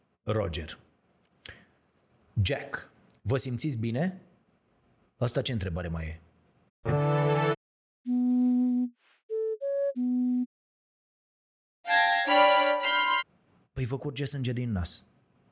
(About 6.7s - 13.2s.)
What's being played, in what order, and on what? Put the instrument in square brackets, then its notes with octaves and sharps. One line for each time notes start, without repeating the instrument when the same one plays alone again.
[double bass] D3 [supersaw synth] E3 A4
[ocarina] B3
A4
C#5
B3
[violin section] F5 G5 A5 G#6 A#6
D4 C#5 D5 G5 B5 F6
B5 C6 F6 G6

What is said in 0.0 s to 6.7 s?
Roger. Jack, vă simțiți bine? Asta ce întrebare mai e?